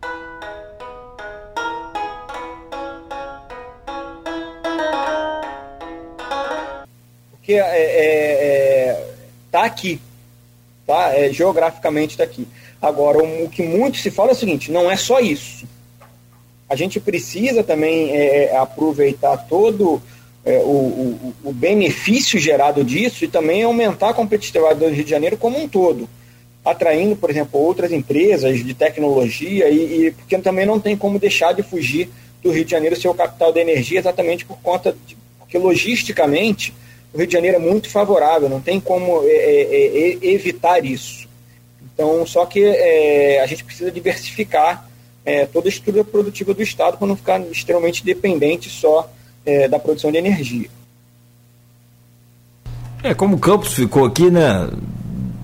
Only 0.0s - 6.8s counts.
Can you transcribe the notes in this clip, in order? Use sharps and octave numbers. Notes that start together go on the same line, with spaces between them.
E3 B4
G#3
B3
G#3
E3 A#4
B3 G#4
C#4
E3 B3
E3 C#4
C#3 C#4
A#3 B3
E3 C#4
E3 E4
E3 E4
D#4
C#4
C#3 D#4
C#3
E3
G#3 B3
C#4
B3
D#4
C#3 C#4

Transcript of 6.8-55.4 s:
Porque está é, é, é tá aqui. Tá? É, geograficamente está aqui. Agora, o, o, que muito se fala é o seguinte: não é só isso. A gente precisa também é, é aproveitar todo o, o, o, benefício gerado disso e também aumentar a competitividade do Rio de Janeiro como um todo. Atraindo, por exemplo, outras empresas de tecnologia, e, e porque também não tem como deixar de fugir do Rio de Janeiro ser o capital da energia exatamente por conta de, porque logisticamente o Rio de Janeiro é muito favorável, não tem como é, é, é, evitar isso. Então, só que é, a gente precisa diversificar é, toda a estrutura produtiva do Estado para não ficar extremamente dependente só é, da produção de energia. É, como o Campos ficou aqui, né?